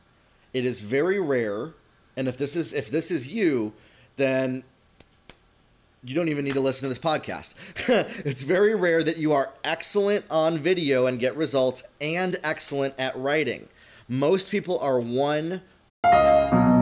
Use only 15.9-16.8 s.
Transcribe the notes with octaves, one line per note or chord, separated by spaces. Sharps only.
F5
C#2 D#5
B2 F#3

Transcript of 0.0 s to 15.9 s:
it is very rare, and if this is if this is you, then you don't even need to listen to this podcast. it's very rare that you are excellent on video and get results and excellent at writing. Most people are one